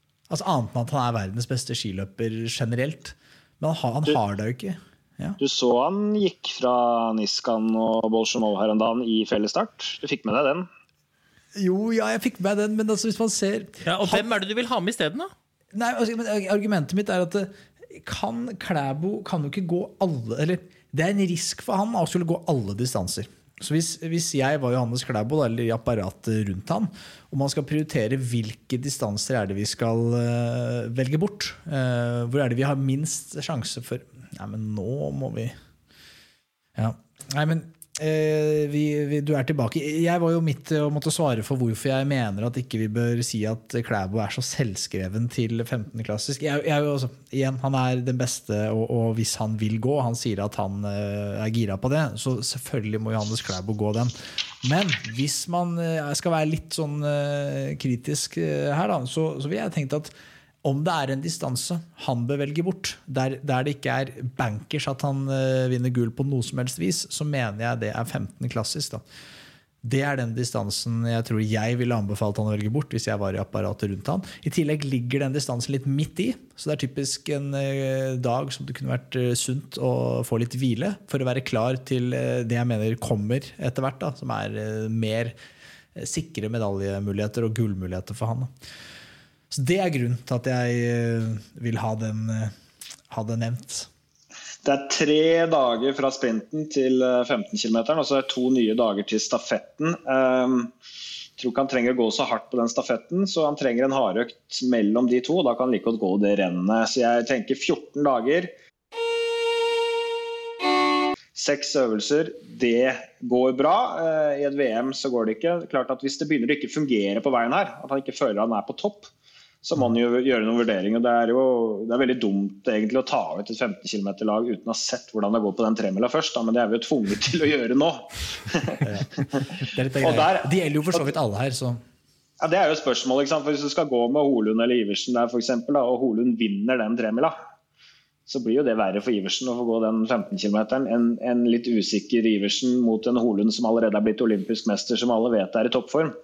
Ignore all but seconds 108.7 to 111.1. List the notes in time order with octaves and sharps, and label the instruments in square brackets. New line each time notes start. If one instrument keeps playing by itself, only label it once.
[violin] A#4
D4 F#4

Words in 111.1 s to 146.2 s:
seks øvelser, det går bra. Eh, I et VM så går det ikke. Klart at Hvis det begynner å ikke fungere på veien her, at han ikke føler han er på topp, så må man jo gjøre noen vurderinger. Det er jo det er veldig dumt egentlig å ta ut et 15 km-lag uten å ha sett hvordan det går på den tremila først, da, men det er vi jo tvunget til å gjøre nå. Det er litt der- De gjelder jo for så vidt alle her, så Ja, Det er jo et spørsmål. For Hvis du skal gå med Holund eller Iversen der, for eksempel, da, og Holund vinner den tremila, så blir jo det verre for Iversen å få gå den 15 km. En, en litt usikker Iversen mot en Holund som allerede er blitt olympisk mester, som alle vet er i toppform.